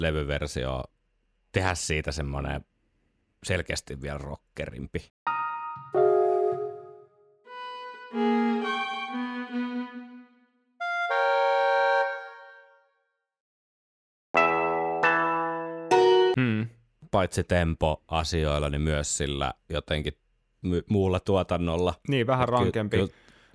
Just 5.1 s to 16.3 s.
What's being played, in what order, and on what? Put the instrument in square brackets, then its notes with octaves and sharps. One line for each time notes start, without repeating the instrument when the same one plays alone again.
[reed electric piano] A#5 D#6 F6
[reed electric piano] F#4 D#5 F5 [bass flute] G#4
[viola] B4
A#3 G#4
G5 C#6
B3
B3
[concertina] F5
A#4 C#5 G5
[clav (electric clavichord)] E2 E5
E3 A5
[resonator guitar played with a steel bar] F#4 A#4